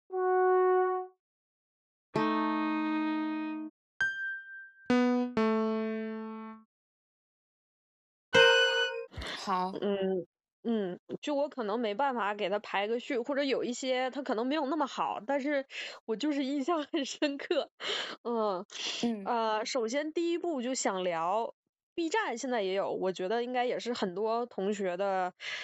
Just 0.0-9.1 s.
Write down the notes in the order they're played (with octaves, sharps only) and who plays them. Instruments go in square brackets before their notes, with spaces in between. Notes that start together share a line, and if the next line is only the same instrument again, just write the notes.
[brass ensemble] F#4
[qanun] A3 [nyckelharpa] D#4
[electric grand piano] G6
B3
A3
[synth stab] A#4 D#7 [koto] C5 [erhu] F#6